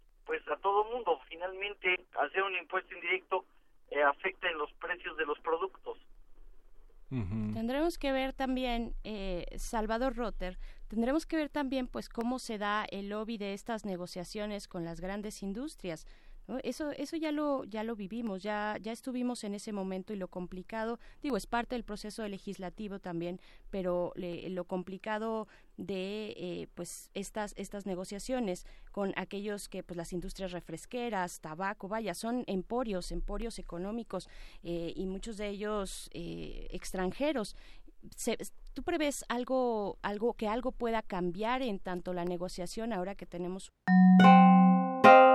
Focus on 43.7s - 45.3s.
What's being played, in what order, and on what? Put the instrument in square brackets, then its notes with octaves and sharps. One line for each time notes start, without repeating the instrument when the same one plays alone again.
[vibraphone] F#3
[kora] C4 F#5
[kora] C4 D#5 F5 [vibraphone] C5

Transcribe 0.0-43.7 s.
pues a todo mundo. Finalmente, hacer un impuesto indirecto eh, afecta en los precios de los productos. Tendremos que ver también, eh, Salvador Rotter, tendremos que ver también pues cómo se da el lobby de estas negociaciones con las grandes industrias. Eso, eso ya lo, ya lo vivimos, ya, ya estuvimos en ese momento y lo complicado, digo, es parte del proceso legislativo también, pero lo complicado de eh, pues estas, estas negociaciones con aquellos que pues las industrias refresqueras, tabaco, vaya, son emporios, emporios económicos eh, y muchos de ellos eh, extranjeros. ¿Tú prevés algo, algo que algo pueda cambiar en tanto la negociación ahora que tenemos